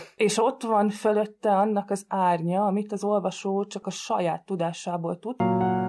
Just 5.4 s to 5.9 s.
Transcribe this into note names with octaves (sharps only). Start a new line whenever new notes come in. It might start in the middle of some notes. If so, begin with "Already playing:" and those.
Already playing: A#2 F#3 F5
F#5